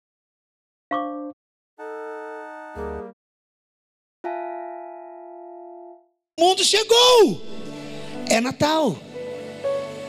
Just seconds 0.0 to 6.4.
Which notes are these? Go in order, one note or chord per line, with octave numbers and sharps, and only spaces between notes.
D4 C5 F5 C#6 D6
D#4 A4 F#5 A5
D2 G3 A#3 G#4
F4 E5 F5 G#5 A5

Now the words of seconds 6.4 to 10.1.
mundo, chegou. É Natal.